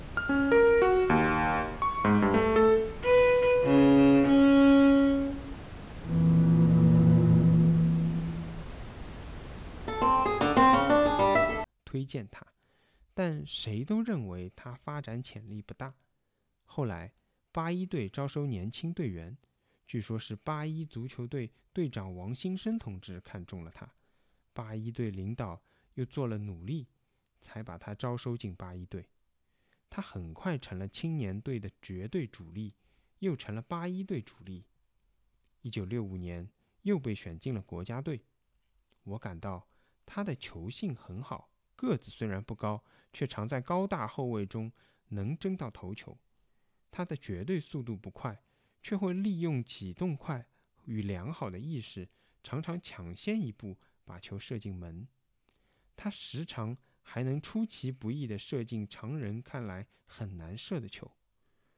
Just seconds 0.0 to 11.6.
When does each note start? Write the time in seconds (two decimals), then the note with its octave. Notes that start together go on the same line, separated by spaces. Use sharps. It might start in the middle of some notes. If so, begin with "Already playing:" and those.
0.17 F6
0.29 C#4
0.52 A#4
0.82 F#4
1.10 D#2
1.82 C#6
2.04 G#2
2.22 G2
2.34 A3
2.56 A4
3.04 B4
3.64 C#3
4.27 C#4
6.03 F2 A#2 E3
9.88 A4
10.02 C4
10.26 G#4
10.41 D3
10.57 C4
10.73 C#3
10.90 D4
11.06 G#4
11.19 G3
11.35 E5
11.49 A4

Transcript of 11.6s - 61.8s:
推荐他，但谁都认为他发展潜力不大。后来八一队招收年轻队员，据说是八一足球队队长王新生同志看中了他，八一队领导又做了努力，才把他招收进八一队。他很快成了青年队的绝对主力，又成了八一队主力。一九六五年。又被选进了国家队，我感到他的球性很好，个子虽然不高，却常在高大后卫中能争到头球。他的绝对速度不快，却会利用启动快与良好的意识，常常抢先一步把球射进门。他时常还能出其不意地射进常人看来很难射的球。